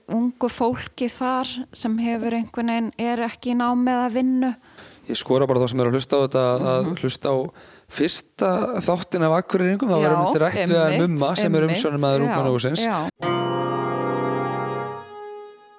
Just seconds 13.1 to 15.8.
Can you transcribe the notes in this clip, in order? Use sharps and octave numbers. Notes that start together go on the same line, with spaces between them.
G2 C3 F3 A#3 G#4